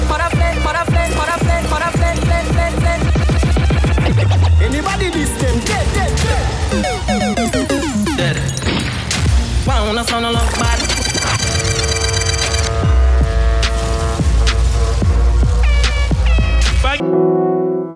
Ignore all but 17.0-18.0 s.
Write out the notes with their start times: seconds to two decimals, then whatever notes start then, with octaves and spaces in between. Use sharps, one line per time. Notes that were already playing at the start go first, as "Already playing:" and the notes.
Already playing: E3 F#3 C4 F#4
17.13 E3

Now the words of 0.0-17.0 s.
mother fled, mother fled, mother fled, mother fled. Everybody this them dead, dead, dead. Dead. Wow, no sound of love bad. Bang